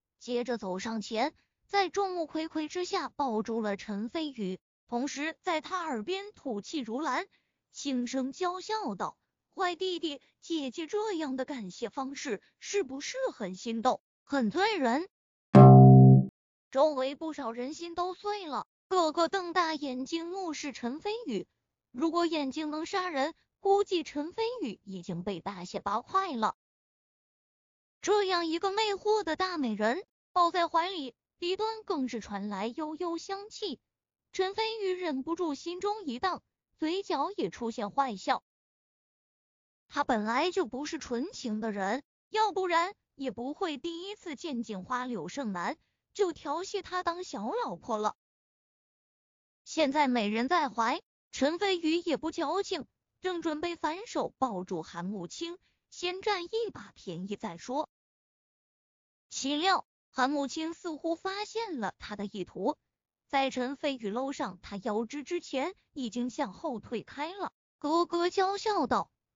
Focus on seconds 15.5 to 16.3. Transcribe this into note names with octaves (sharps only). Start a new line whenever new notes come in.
C2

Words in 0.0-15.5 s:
接着走上前，在众目睽睽之下抱住了陈飞宇，同时在他耳边吐气如兰，轻声娇笑道：“坏弟弟，姐姐这样的感谢方式是不是很心动，很醉人？”